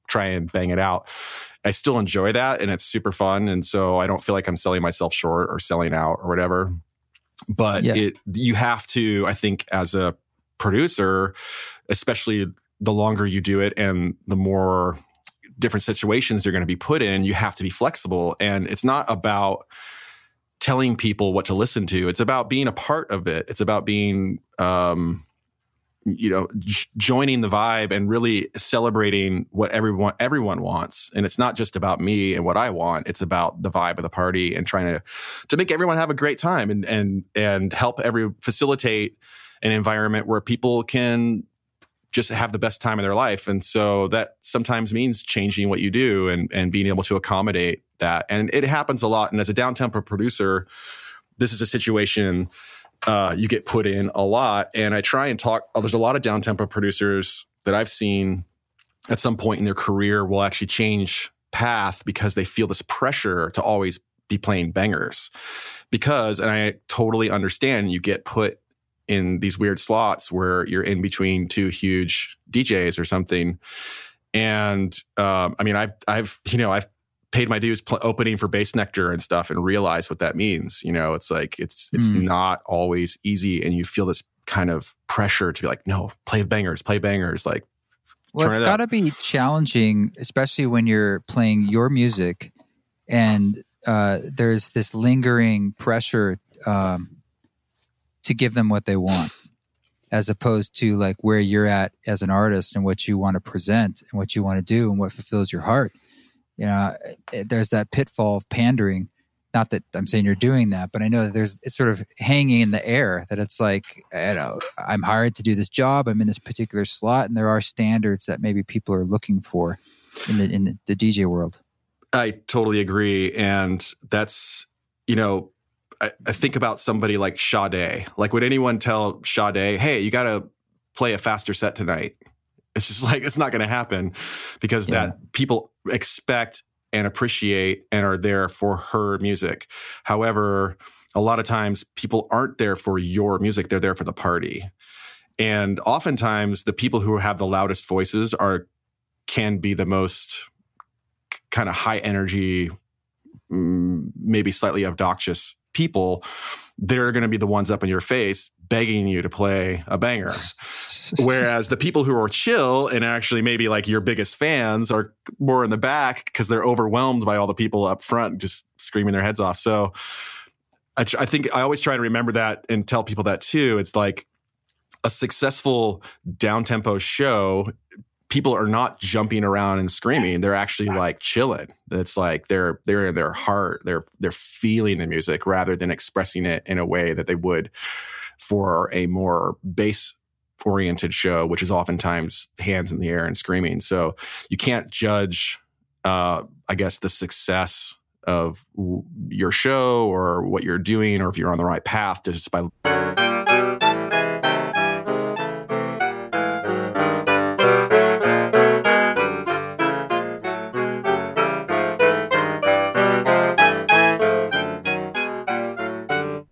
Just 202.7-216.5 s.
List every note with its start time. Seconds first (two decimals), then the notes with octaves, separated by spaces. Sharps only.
202.84 F#2 D3 F#3 F#5
203.15 A#2 G3 G5
203.47 B2 G3 G#5
203.80 A2 E3 G3 A5
204.10 C3 E3 G#3 G#5
204.42 C3 D#3 F#3 A3 G5
204.73 G2 E3 G3 G#5
205.05 C3 D#3 G#3
205.36 C#3 E3 A3 A5
205.69 C3 E3 A3
206.00 A#2 G3 F#5
206.31 A2 E3 G#3 F5
206.63 G#2 D#3 F#3
206.94 G2 D#3 G#3
207.26 G2 D3 G3 B4
207.57 G3 C5
207.62 B2
207.89 A2 F#3 A3
208.20 A#2 F3 G#3
208.52 B2 F#3 A3
208.84 B2 G#3 A#4
209.15 F#2 D3 G3 B4
209.46 G2 D3 G3 F4
209.78 C#3 E3 A3 E4
210.10 A#2 F3 G#3 F4
210.41 A2 F#3 A3 F#4
210.72 B2 G#3 F#4
211.04 F#2 C#3 F#3 A3 G4
211.35 C#3 E3 G3 A4
211.68 G#2 F3 A3
211.99 G#2 E3 A3 B4
212.30 G2 D#3 G#3 C5
212.62 G2 E3 G3 D5
212.94 B2 G3
213.25 C3 F3 G#3
213.57 G2 E3 A3 G#5
213.88 A2 E3 A3 G#5
214.20 G#2 F3 A3
214.51 F#2 D3 F3 A3 G5
214.83 F#2 D#3 F#3 G#5
215.14 B2 G#3 G#5
215.46 A#2 G3 F#5
215.77 A2 F#3 A3 F5
216.09 F#2 D3 G3 F#5